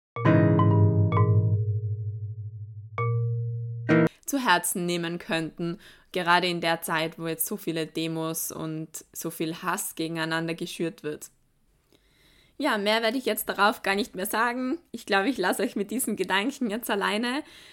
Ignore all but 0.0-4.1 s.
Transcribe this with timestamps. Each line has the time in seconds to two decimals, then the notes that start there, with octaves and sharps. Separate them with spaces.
0.16 A#2
0.25 G#2 C#3 E3 G#3 D#4
0.59 G#2
0.71 G2
1.12 A#2
1.17 G#2
2.98 A#2
3.89 E3 A#3 D#4